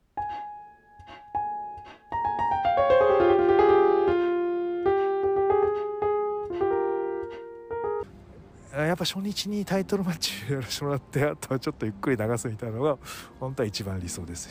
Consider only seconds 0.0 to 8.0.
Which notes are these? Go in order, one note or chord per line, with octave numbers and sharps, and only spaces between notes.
G#5
G#5
A#5
G#5
A#5
G5
F5
C#5
C5
G#4
G4
F4
G4
F4
G4
G#4
G4
F4
G4
G4
G4
G#4
G#4
G#4
F4
G4
A#4
A#4
G#4